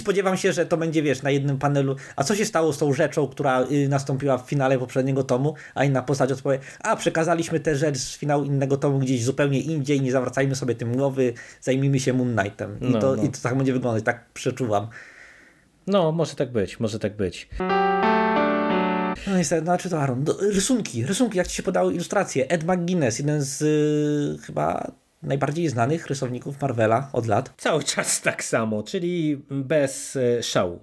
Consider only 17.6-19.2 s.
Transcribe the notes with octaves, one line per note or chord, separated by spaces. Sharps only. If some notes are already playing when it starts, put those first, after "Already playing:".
Already playing: F#3
G4
A3
D4
F#3